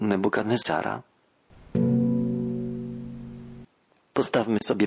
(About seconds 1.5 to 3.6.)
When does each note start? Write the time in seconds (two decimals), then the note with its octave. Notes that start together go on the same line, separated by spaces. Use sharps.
1.75 C3 F#3 A#3 F#4 A4 B4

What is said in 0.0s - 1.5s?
Nebukadnesara.